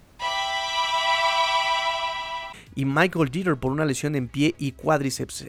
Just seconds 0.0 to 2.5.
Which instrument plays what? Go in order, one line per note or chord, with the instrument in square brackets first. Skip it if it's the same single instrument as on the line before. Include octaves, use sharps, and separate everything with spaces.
[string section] E5 G5 B5 D6